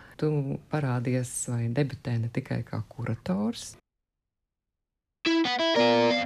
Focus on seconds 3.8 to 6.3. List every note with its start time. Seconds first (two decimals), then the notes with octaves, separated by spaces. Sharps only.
5.26 E4
5.45 B3 F#5
5.60 E4
5.76 B3 F4 A#4 D5
6.11 F2 F5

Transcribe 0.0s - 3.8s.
Tu parādies vai debitē ne tikai kā kurators